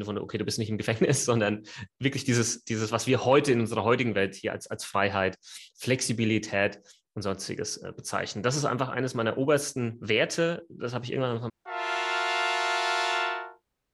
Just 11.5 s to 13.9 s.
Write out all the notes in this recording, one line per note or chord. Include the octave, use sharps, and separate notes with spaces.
F4 F#4 A#4 E5 F5 A5